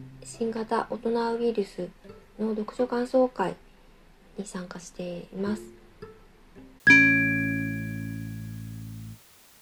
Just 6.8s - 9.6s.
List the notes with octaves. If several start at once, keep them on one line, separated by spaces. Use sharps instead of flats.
A1 C#4 G#6 D7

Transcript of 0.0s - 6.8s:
新型大人ウイルスの読書感想会に参加しています。